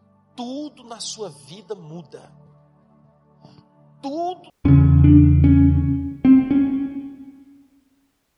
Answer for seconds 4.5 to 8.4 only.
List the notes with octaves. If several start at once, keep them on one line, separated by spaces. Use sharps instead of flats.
E2 C#3 C#4
D4
C#4
C4
C#4